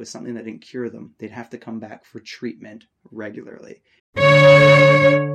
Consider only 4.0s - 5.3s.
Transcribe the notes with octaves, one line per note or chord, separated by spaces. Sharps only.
D3 C#5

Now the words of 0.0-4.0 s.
was something that didn't cure them. They'd have to come back for treatment regularly.